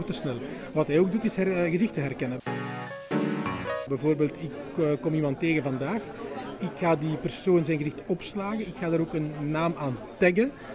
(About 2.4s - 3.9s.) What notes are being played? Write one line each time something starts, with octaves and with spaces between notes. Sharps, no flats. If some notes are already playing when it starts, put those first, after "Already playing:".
B2 D3 F#3 G#4 G#5
C#5 A6
D3 D#3 F#3 G#3 A3 D4
A#1 F#2 C#6 D7
B4 C#5 D#5